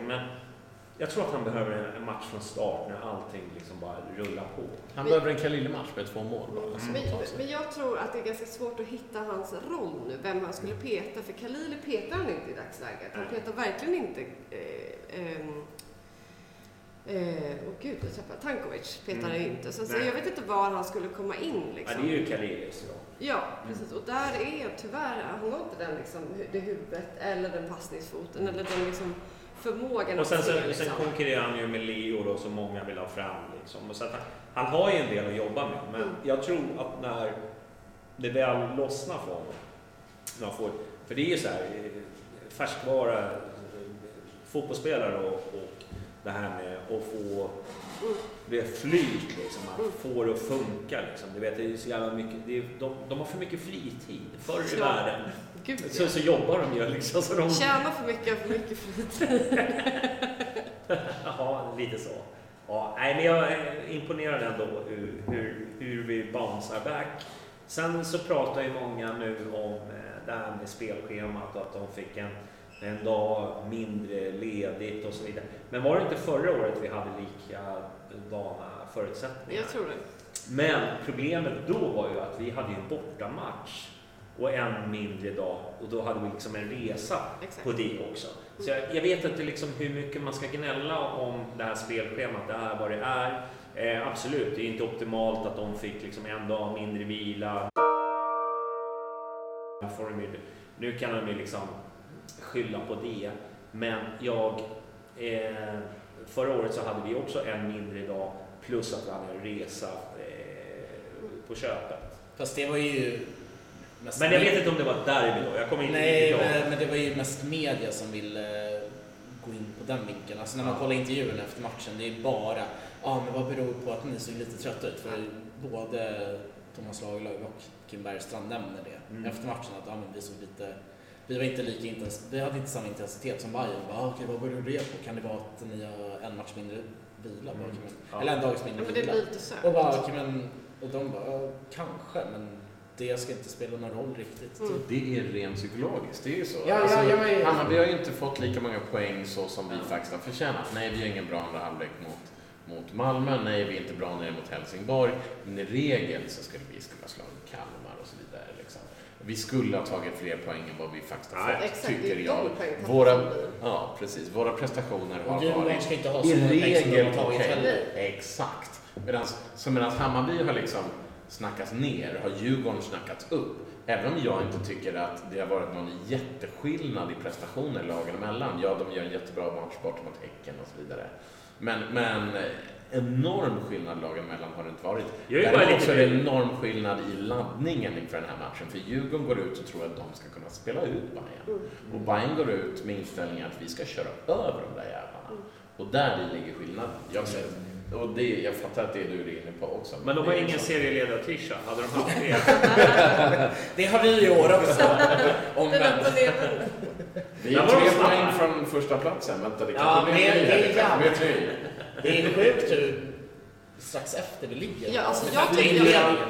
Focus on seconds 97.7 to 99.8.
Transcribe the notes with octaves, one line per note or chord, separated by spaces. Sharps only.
D#4 A#4 D5 E5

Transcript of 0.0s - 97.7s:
Men jag tror att han behöver en- match från start när allting liksom bara rullar på. Han behöver en Kalili-match med två mål bara. Men, men jag tror att det är ganska svårt att hitta hans roll nu, vem han skulle peta. För Khalili petar han inte i dagsläget. Han petar verkligen inte... Eh, ehm, eh, åh gud, jag tappade. Tankovic petar han Mm. inte. Så, så jag vet inte var han skulle komma in Ja, liksom. det är ju Kalilis då. Ja, precis. Och där är tyvärr, han har inte den liksom, det huvudet eller den passningsfoten eller den liksom förmågan Och sen, att se. sen, Liksom. sen konkurrerar han ju med Leo då, som många vill ha fram. Liksom. Och så han, han har ju en del att jobba med, men Mm. jag tror att när det väl lossnar för honom, när han får, för det är ju så här, eh, färskvara eh, fotbollsspelare och, och det här med att få det flyt, liksom, att få det att funka. Liksom. Du vet, det är så jävla mycket, är, de, de har för mycket fritid. Förr i Ja. världen Gud, så, ja. så jobbar de ju liksom. Så de, Tjänar för mycket och för mycket fritid. Ja, lite så. Ja, nej, men jag är imponerad ändå hur, hur, hur vi bouncear back. Sen så pratar ju många nu om eh, det här med spelschemat och att de fick en, en dag mindre ledigt och så vidare. Men var det inte förra året vi hade likadana förutsättningar? Jag tror det. Men problemet då var ju att vi hade ju en bortamatch och en mindre dag och då hade vi liksom en resa Exakt. på det också. Så jag, jag vet inte liksom hur mycket man ska gnälla om det här spelschemat, det är vad det är. Eh, absolut, det är inte optimalt att de fick liksom en dag mindre vila.